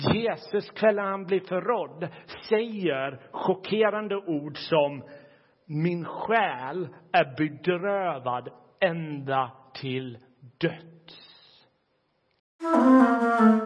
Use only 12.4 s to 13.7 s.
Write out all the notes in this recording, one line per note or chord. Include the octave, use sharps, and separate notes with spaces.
E4
A#3
C4
A#3
A#3
A3